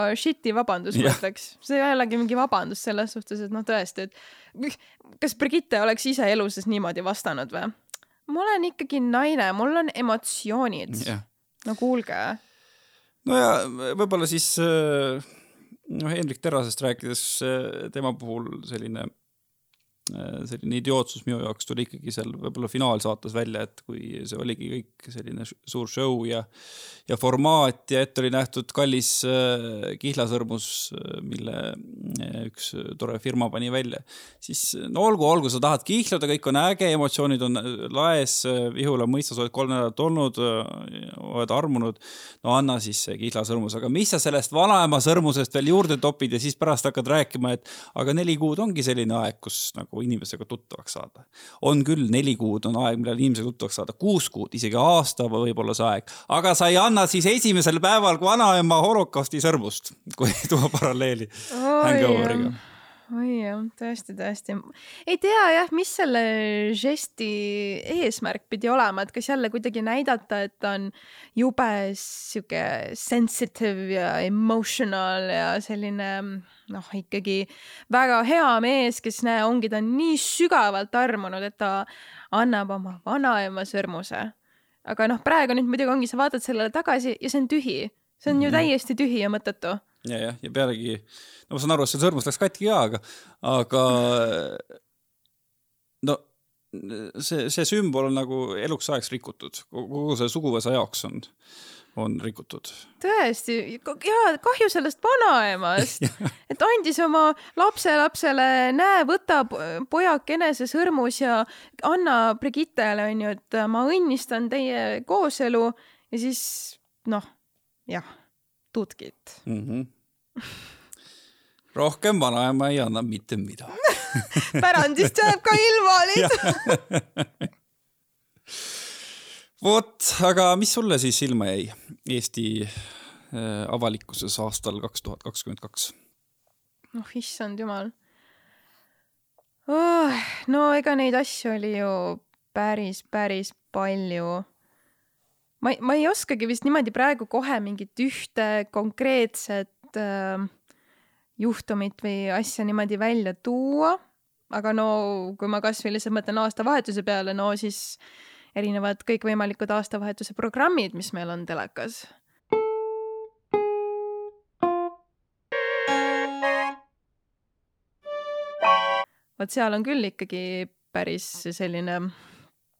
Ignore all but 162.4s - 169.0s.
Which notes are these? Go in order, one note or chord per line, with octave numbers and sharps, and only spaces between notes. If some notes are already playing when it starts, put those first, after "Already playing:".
A4
G#4
F4
A#4 C5 C#5
C#4
C#5 D#5 G#5 A#5 C6
D5
C#5 E5 G5 A5 B5 C#6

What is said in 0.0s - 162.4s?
shit'i vabandus, ma ütleks. see ei olegi mingi vabandus selles suhtes, et noh, tõesti, et kas Brigitte oleks ise elu sees niimoodi vastanud või? ma olen ikkagi naine, mul on emotsioonid. no kuulge. no ja võib-olla siis noh, Hendrik Terrasest rääkides tema puhul selline Äh, selline idiootsus minu jaoks tuli ikkagi seal võib-olla finaalsaates välja, et kui see oligi kõik selline suur show ja, ja formaat ja ette oli nähtud kallis äh, kihlasõrmus, äh, mille üks tore firma pani välja. siis no olgu, olgu, sa tahad kihluda, kõik on äge, emotsioonid on laes, Vihula mõistas, oled kolm nädalat olnud, oled armunud. no anna siis see kihlasõrmus, aga mis sa sellest vanaema sõrmusest veel juurde topid ja siis pärast hakkad rääkima, et aga neli kuud ongi selline aeg, kus nagu nagu inimesega tuttavaks saada. on küll, neli kuud on aeg, millal inimesega tuttavaks saada, kuus kuud, isegi aasta võib olla see aeg. aga sa ei anna siis esimesel päeval vanaema holokausti sõrmust, kui tuua paralleeli hangoveriga oi jah, tõesti, tõesti. ei tea jah, mis selle žesti eesmärk pidi olema, et kas jälle kuidagi näidata, et ta on jube sihuke sensitive ja emotional ja selline noh, ikkagi väga hea mees, kes näe, ongi ta nii sügavalt armunud, et ta annab oma vanaema sõrmuse. aga noh, praegu nüüd muidugi ongi, sa vaatad sellele tagasi ja see on tühi. see on ju -hmm. täiesti tühi ja mõttetu ja, jah, ja pealegi, no ma saan aru, et see sõrmus läks katki ka, aga, aga no see, see sümbol on nagu eluks ajaks rikutud, kogu see suguvõsa jaoks on, on rikutud. tõesti, ja kahju sellest vanaemast. Et andis oma lapselapsele, näe, võta pojakene see sõrmus ja anna Brigittele, on ju, et ma õnnistan teie kooselu. Ja siis noh, jah tutkit mm. -hmm. rohkem vanaema ei anna mitte midagi pärandist jääb ka ilma lihtsalt vot, aga mis sulle siis silma jäi Eesti äh, avalikkuses aastal kaks tuhat kakskümmend kaks? noh, issand jumal oh,. no ega neid asju oli ju päris, päris palju ma, ma ei oskagi vist niimoodi praegu kohe mingit ühte konkreetset äh, juhtumit või asja niimoodi välja tuua. aga no kui ma kasvõi lihtsalt mõtlen aastavahetuse peale, no siis erinevad kõikvõimalikud aastavahetuse programmid, mis meil on telekas.